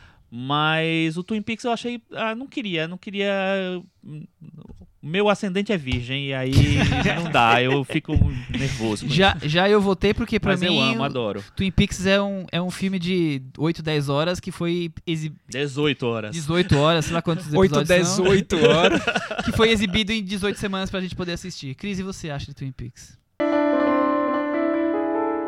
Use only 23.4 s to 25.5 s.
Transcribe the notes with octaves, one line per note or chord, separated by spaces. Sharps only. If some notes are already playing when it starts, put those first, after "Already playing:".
Already playing: D4 E4
D4
C4
D4
C4
C4
D4
E4
E4
G#4
A4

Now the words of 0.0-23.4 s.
Mas o Twin Peaks eu achei. Ah, não queria, não queria. hum, Meu ascendente é virgem, e aí não dá, eu fico nervoso. Já, já eu votei porque pra Mas mim eu amo, adoro. Twin Peaks é um, é um filme de 8, 10 horas que foi exibido 18 horas. 18 horas, sei lá quantos 8, episódios 10, são, 8 horas. que foi exibido em 18 semanas pra gente poder assistir. Cris, e você acha de Twin Peaks?